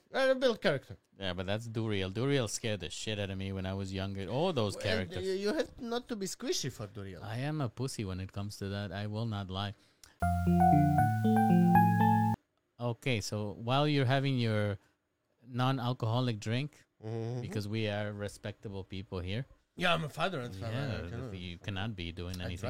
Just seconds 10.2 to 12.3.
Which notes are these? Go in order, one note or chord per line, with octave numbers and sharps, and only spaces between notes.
F2 F5
F3
F#5
D3
A2 F#5
A3
G5
F3
A2 G#5
A3 A5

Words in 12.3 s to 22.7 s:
Okay, so while you're having your non-alcoholic drink, Mm-hmm. because we are respectable people here, Yeah, I'm a father and father. yeah, I, cannot- you cannot be doing anything. I anything.